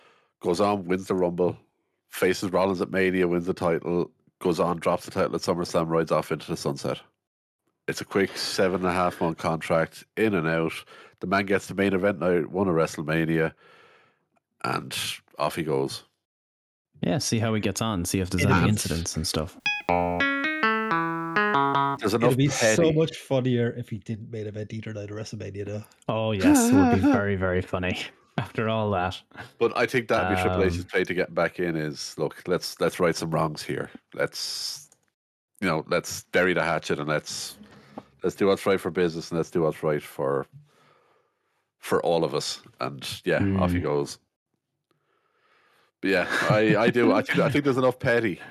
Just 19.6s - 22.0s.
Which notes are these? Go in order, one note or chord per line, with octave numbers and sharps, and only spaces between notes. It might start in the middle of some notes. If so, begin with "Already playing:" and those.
G#5
F2
C#4
D#4
A3
E3
G#3
C#3
C#3